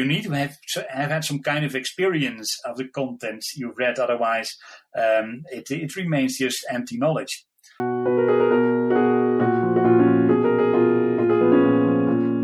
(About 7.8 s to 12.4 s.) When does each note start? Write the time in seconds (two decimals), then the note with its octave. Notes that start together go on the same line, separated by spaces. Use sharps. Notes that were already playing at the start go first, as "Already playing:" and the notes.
Already playing: B2 F#4
8.06 B2 B4
8.17 A#4
8.28 G#4
8.40 A#4
8.50 B2 A#4
8.90 F#4
8.95 B2 G#4
9.39 A#2 F#4
9.63 F3
9.76 F#4
9.84 A#2 F4
9.99 C#4
10.06 F3
10.29 B2 G#4
10.44 A#4
10.59 G#4
10.73 B2 F4
11.18 A#2 F4
11.29 G#4
11.41 F3 B3
11.52 C#4
11.63 A#2
11.85 F3
12.07 A#2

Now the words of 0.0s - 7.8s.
You need to have have had some kind of experience of the content you've read. Otherwise, um, it it remains just empty knowledge.